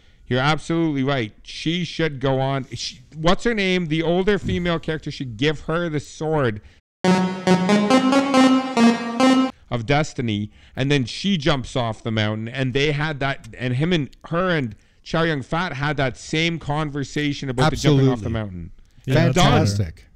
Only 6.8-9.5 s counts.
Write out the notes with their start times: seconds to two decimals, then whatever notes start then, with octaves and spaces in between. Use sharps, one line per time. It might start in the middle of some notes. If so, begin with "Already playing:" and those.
7.04 F#3
7.47 F#3
7.69 G#3
7.90 C4
8.12 C#4
8.34 C4
8.77 A#3
9.20 C4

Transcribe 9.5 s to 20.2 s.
of destiny, and then she jumps off the mountain. And they had that, and him and her and Chow Yun Fat had that same conversation about the jumping off the mountain. Yeah. Fantastic.